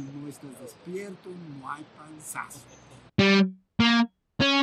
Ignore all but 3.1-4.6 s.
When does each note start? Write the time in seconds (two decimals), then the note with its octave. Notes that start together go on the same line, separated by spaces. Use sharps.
3.19 G3
3.80 A#3
4.41 C#4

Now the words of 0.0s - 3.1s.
no estás despierto, no hay panzazo.